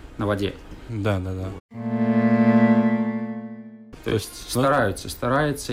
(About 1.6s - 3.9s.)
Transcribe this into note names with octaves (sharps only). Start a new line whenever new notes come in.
A#2 A3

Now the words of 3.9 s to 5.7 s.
То есть стараются, стараются.